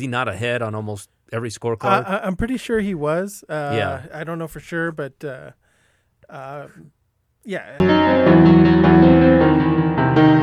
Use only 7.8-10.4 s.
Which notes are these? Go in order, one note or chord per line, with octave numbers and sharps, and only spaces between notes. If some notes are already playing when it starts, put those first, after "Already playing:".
Already playing: F#2 F#3
D#4
C4
E2 E3 F#3
F#3
F#3
E2 E3 F#3
C4
C4
D#3 E3
E3
E3
C3 E3
D#3 D#4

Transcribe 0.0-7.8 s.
he not ahead on almost every scorecard? I, I'm pretty sure he was. Uh, Yeah. I don't know for sure, but uh, uh, yeah,